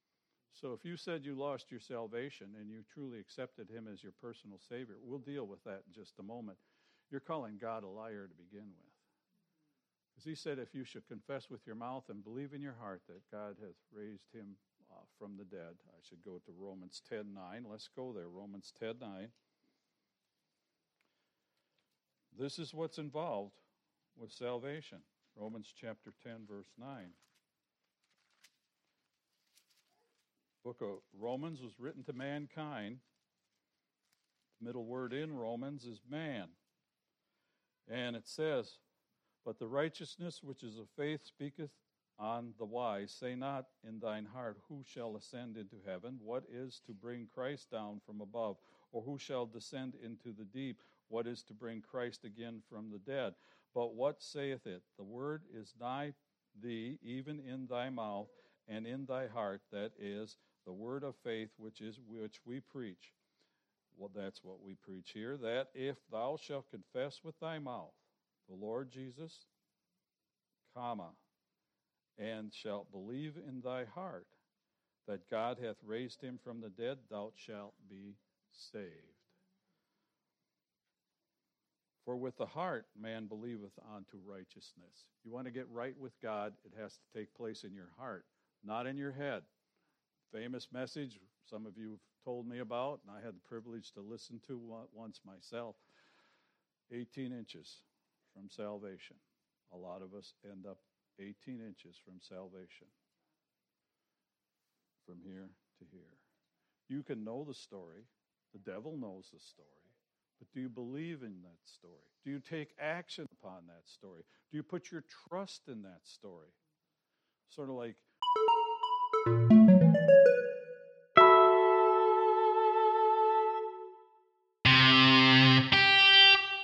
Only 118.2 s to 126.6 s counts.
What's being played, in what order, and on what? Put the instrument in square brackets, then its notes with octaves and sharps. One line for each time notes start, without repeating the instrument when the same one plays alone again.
[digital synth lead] B5
A4
A#5
B5
A4
A#2
A3
F#3
E3
D5
C#5
B4
[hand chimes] F#4 B5 [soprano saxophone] A4 [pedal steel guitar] E5
[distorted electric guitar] C3
G4